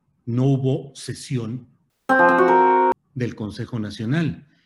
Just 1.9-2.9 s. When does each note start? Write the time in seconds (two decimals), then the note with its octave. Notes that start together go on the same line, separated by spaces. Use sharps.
2.09 C4
2.19 F3
2.29 C4
2.38 F#4
2.48 A#4